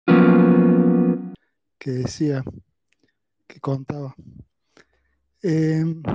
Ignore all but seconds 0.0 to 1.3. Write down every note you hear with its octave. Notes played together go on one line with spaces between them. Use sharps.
F3 F#3 A#3 B3 C#4 F4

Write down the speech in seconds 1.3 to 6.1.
que decía, que contaba. Eh,